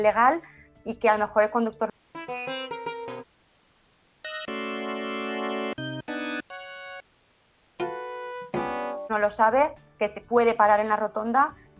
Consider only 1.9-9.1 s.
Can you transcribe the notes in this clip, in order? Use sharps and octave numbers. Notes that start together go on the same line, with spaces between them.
E4
B3
C4
A#4
A#4
B2
D#5 E6 F#6 A#6
A3 C#4 F#4 D5 C6 E6
C3 D#4 G6
B3 D4 D#4 F#5 G#5 A5
C#5 F#5
F4 F#4 A4 B4
C#2 G3 B3 C#4 D4 G4 G#5 C#6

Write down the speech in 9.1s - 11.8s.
no lo sabe, que te puede parar en la rotonda,